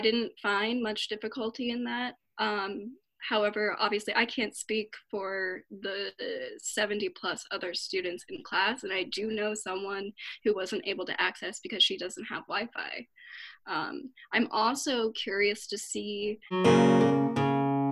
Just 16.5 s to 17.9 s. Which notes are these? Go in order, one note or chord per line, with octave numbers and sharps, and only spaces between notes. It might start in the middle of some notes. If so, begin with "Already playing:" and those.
Already playing: F#3
A#2 C#3
A#3
C#3